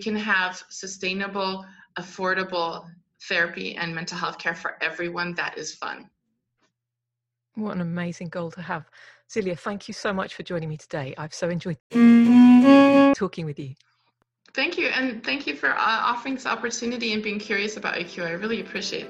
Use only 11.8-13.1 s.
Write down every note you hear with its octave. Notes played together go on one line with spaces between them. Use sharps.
A#3
B3
C#4